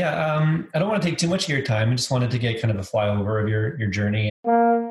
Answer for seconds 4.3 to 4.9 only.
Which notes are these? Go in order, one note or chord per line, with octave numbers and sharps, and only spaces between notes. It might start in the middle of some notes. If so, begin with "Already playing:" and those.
A#3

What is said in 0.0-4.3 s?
Yeah, um, I don't want to take too much of your time. I just wanted to get kind of a flyover of your your journey